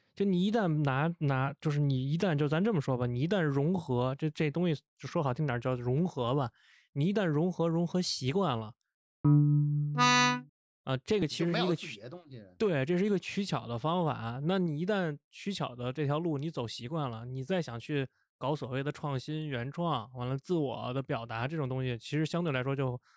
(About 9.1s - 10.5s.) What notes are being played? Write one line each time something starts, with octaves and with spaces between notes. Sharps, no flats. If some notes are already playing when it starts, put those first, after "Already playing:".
D3
B3